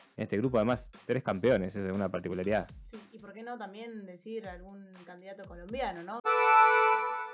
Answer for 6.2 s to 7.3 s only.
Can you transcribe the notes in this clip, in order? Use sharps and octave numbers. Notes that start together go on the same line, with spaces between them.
A4 B4 F#5 A5 D6 E6